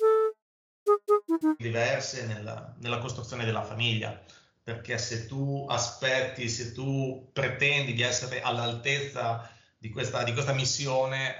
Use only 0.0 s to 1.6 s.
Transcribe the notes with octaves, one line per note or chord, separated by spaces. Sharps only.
A4
G#4
G#4
E4
D#4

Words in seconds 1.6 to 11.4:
diverse nella, nella costruzione della famiglia perché se tu aspetti, se tu pretendi di essere all'altezza di questa, di questa missione,